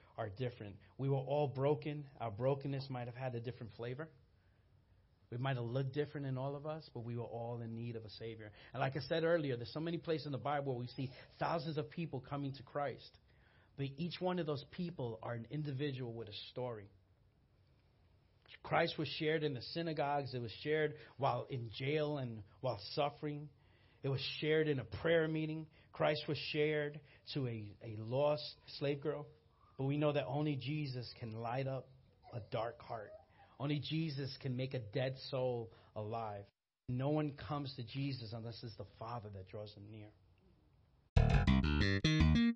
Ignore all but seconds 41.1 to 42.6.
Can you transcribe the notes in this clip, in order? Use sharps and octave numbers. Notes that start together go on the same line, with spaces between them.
D1
F1
C2
D2
G2
D#3
D#2
A#3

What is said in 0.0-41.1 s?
are different. We were all broken. Our brokenness might have had a different flavor. We might have looked different in all of us, but we were all in need of a Savior. And like I said earlier, there's so many places in the Bible where we see thousands of people coming to Christ. But each one of those people are an individual with a story. Christ was shared in the synagogues. It was shared while in jail and while suffering. It was shared in a prayer meeting. Christ was shared to a, a lost slave girl. But we know that only Jesus can light up a dark heart. Only Jesus can make a dead soul alive. No one comes to Jesus unless it's the Father that draws them near.